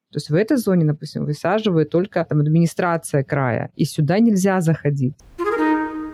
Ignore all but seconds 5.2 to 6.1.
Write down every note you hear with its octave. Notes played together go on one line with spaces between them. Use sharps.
F4
G#4
A#4
D#4